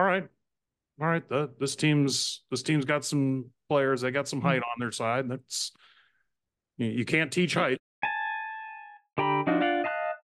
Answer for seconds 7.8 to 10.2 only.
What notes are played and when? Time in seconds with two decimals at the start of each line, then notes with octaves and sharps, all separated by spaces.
8.03 G#5 A5
9.18 D3 G4 G5 A#5 B5
9.47 F3 D4 D#4 F4 F#4
9.60 D4 F4 D5 F5 F#5
9.84 D#5 F5 A5 C6 F#6